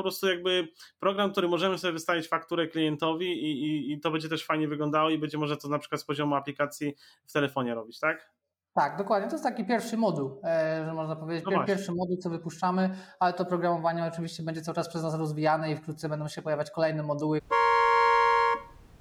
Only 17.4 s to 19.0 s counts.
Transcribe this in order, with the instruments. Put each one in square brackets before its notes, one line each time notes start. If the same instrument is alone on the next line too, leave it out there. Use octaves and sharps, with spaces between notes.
[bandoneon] A#4 C#5 C6